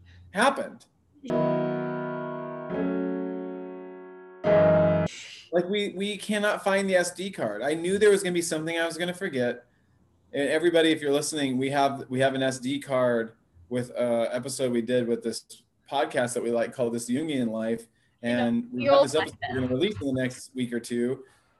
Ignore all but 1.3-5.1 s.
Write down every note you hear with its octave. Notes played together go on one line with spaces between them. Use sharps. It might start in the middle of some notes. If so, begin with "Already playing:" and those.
Already playing: D#3 F#3 B3 E4
F#3 A3 C#4
F#2 E3 G#3 D#4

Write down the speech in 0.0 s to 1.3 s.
happened